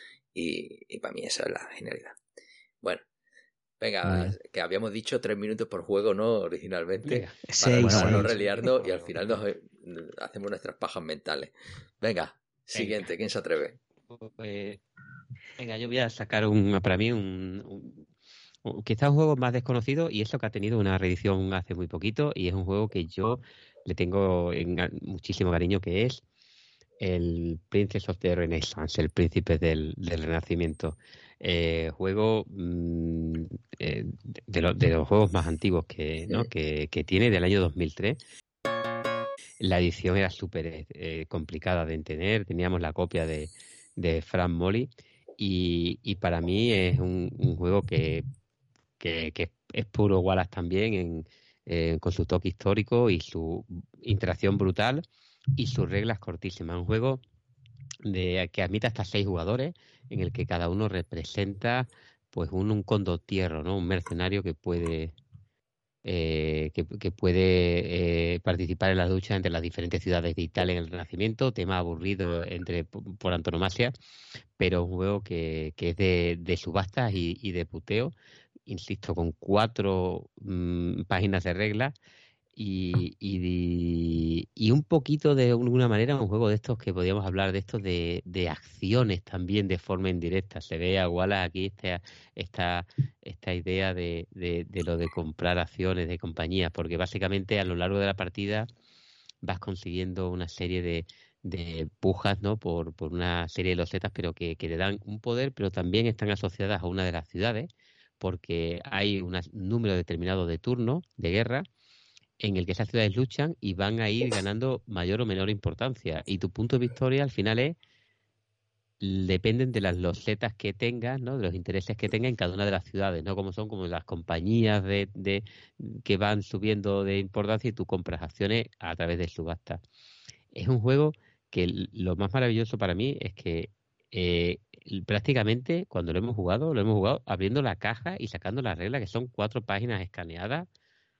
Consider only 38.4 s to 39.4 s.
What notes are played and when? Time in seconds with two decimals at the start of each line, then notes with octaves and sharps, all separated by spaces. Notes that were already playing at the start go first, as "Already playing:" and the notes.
38.65 A#2 C#5
38.84 A#2
39.04 A#2 C#5